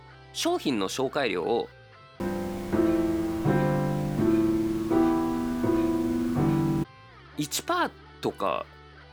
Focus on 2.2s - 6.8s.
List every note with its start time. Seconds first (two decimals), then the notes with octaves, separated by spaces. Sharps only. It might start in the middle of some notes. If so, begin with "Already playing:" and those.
Already playing: G2 F3 C4
2.72 F2 E3 A3 C4
3.45 D3 G3 C4 F4
4.17 A2 F3 A3
4.90 E3 B3 E4 G4
5.63 A2 F3 B3
6.36 E2 D3 G3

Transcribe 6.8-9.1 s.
1%とか